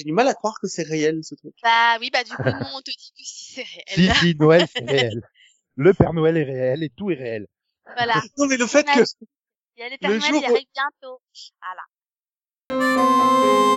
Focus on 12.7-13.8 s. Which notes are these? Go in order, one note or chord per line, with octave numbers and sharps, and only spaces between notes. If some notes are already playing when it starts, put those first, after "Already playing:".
Already playing: C4
D5
B3 C5
C4
G#3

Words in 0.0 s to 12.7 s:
du mal à croire que c'est réel, ce truc. Bah oui, bah du coup, on te dit que si c'est réel. Si, si, Noël, c'est réel. Le Père Noël est réel et tout est réel. Voilà. Non, mais le fait que, Il y a les Pères Le Noël, jour il où- arrive bientôt. Voilà.